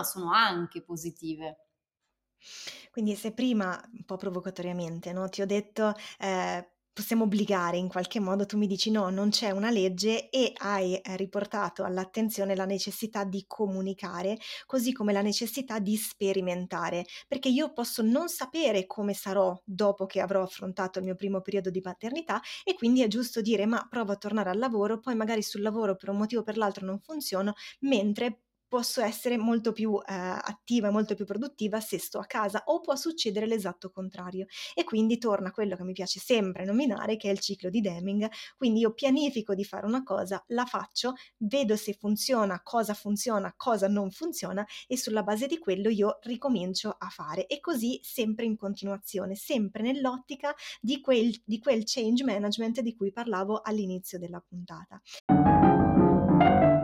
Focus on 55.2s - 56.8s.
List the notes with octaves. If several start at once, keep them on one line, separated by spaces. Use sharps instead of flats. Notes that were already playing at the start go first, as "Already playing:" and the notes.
F#2 D3 F#5
G#1 G#5
F#2 C#3 F3 G5
G#1
F#2 C#3 F3
G1
F2 D3
F5
G1 F#5
D3 E5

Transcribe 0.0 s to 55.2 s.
sono anche positive. Quindi se prima, un po' provocatoriamente, no, ti ho detto eh, possiamo obbligare in qualche modo, tu mi dici no, non c'è una legge e hai eh, riportato all'attenzione la necessità di comunicare, così come la necessità di sperimentare, perché io posso non sapere come sarò dopo che avrò affrontato il mio primo periodo di paternità e quindi è giusto dire ma provo a tornare al lavoro, poi magari sul lavoro per un motivo o per l'altro non funziono, mentre posso essere molto più eh, attiva e molto più produttiva se sto a casa o può succedere l'esatto contrario. E quindi torna quello che mi piace sempre nominare che è il ciclo di Deming. Quindi io pianifico di fare una cosa la faccio vedo se funziona cosa funziona cosa non funziona e sulla base di quello io ricomincio a fare. E così sempre in continuazione sempre nell'ottica di quel, di quel change management di cui parlavo all'inizio della puntata.